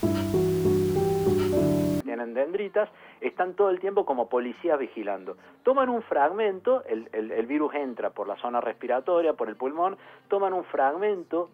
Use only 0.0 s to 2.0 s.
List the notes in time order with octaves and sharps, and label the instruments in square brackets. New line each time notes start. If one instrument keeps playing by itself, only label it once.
[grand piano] G2 E4
E3 F#4
G2 F#4
E3 G4
G2 F#4
D4
D3 F#3 E4